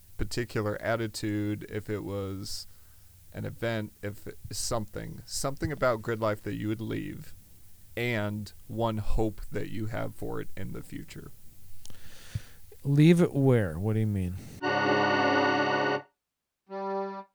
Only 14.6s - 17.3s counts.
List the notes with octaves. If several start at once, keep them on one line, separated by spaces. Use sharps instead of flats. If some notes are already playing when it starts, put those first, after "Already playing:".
G#2 C#3 D4 F#4 A#5 F#6
G3